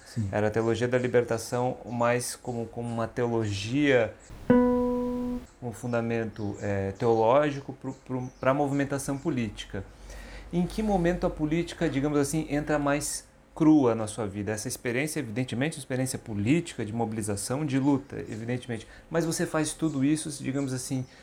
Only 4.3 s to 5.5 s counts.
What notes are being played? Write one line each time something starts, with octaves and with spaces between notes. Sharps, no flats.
B3